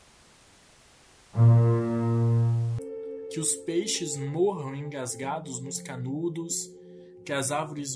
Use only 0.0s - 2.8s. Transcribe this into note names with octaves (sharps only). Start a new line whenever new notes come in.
A#2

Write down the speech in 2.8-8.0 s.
Que os peixes morram engasgados nos canudos, que as árvores